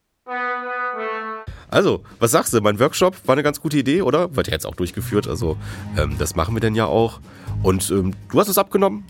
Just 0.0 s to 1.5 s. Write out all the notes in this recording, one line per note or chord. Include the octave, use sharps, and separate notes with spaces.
B3
B3
A3